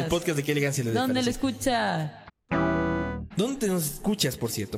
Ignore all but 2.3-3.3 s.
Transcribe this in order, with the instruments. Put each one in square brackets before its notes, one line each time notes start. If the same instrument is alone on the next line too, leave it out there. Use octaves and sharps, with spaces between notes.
[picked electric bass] D#1 G3 [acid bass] E3 [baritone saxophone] B3 [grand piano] C#4 E4 G4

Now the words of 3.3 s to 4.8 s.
¿Dónde nos escuchas, por cierto?